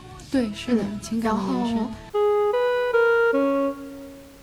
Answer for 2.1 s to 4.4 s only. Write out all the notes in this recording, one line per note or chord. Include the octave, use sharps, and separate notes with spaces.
G#4
B4
A#4
C#4